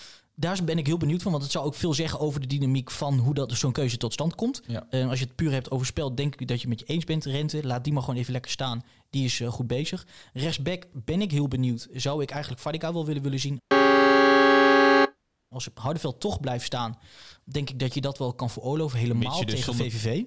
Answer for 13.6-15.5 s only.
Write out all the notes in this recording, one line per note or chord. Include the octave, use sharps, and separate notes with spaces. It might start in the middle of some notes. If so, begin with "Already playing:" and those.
C#4 G4 G#4